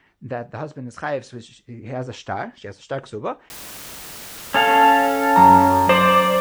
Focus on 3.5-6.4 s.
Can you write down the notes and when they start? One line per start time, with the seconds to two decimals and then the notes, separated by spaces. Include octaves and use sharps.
4.54 C#4 A4 F5
5.36 F#2 A#5
5.89 C5 D5